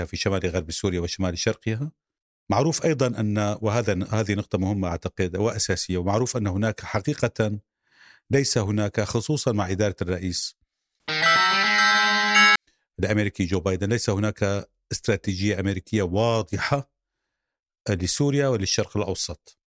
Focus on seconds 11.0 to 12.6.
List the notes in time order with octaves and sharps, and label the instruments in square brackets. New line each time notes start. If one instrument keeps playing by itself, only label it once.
[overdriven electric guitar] D#3
[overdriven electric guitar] E3 [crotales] E6 G6 B6
[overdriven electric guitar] F#3
G3
G#3
[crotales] E6 G6 B6
E6 G#6 C#7 F7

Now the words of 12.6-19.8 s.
الأمريكي جو بايدن ليس هناك استراتيجية أمريكية واضحة لسوريا وللشرق الأوسط.